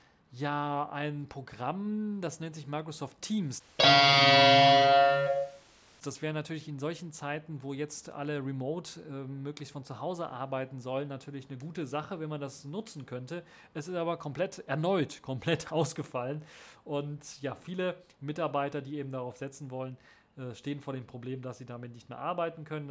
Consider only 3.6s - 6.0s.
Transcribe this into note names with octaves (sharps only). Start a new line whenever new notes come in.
C#5 F5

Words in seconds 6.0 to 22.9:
Das wäre natürlich in solchen Zeiten, wo jetzt alle remote äh, möglichst von zu Hause arbeiten sollen, natürlich eine gute Sache, wenn man das nutzen könnte. Es ist aber komplett erneut, komplett ausgefallen. Und ja, viele Mitarbeiter, die eben darauf setzen wollen, äh, stehen vor dem Problem, dass sie damit nicht mehr arbeiten können.